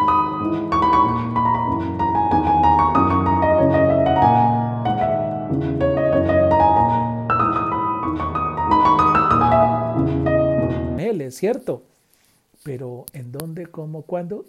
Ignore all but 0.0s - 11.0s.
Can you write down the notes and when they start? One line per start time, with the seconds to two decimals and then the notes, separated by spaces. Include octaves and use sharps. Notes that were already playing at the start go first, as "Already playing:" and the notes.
Already playing: G#2 D#3 B5
0.08 D#6
0.40 G#2 E3
0.72 C#6
0.82 B5
0.93 C#6
1.04 A#2
1.36 B5
1.45 A#5
1.54 B5
1.67 F#2 E3
1.99 A#5
2.15 G#5
2.31 E2 D#3 G#5
2.47 G#5
2.63 A#5
2.79 C#6
2.95 F#2 E3 D#6
3.10 C#6
3.26 A#5
3.42 D#5
3.58 F#2 C#3 E3 C#5
3.74 D#5
3.90 E5
4.06 F#5
4.16 A#5
4.22 A#2 G#5
4.85 G#2 D#3 F#5
5.01 E5
5.49 E2 C#3 E3
5.81 C#5
5.97 D#5
6.12 F#2 C#5
6.16 E3
6.29 D#5
6.51 A#5
6.60 G#5
6.76 A#2 A#5
7.30 E6
7.40 G#2 E3 D#6
7.56 D#6
7.72 B5
8.03 E2 D#3 C#6
8.20 C#6
8.35 D#6
8.57 A#5
8.68 G#2 D#3 B5
8.85 C#6
8.99 D#6
9.15 E6
9.31 A#2 D#6
9.41 G#5
9.52 E5
9.63 E5
9.94 E2 C#3 E3
10.26 D#5
10.58 E2 B2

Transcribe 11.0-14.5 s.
Él, es cierto, pero ¿en dónde, cómo, cuándo